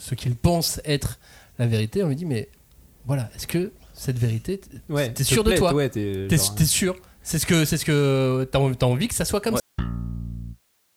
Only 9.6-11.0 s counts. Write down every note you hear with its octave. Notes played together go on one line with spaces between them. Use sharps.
A#1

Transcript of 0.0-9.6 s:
ce qu'il pense être la vérité. On lui dit, mais voilà, est-ce que cette vérité, ouais t'es te sûr de toi ouais, t'es t'es genre- t'es sûr C'est ce que, c'est ce que t'as envie, que ça soit comme Ouais.